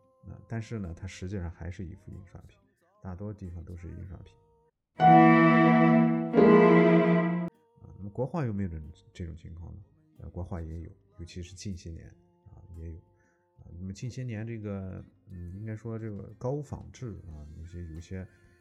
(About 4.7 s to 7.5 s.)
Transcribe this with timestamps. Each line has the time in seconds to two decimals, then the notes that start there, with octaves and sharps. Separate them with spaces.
5.00 E3 A#3 E4 F#5
6.33 F3 G#3 A#3 E4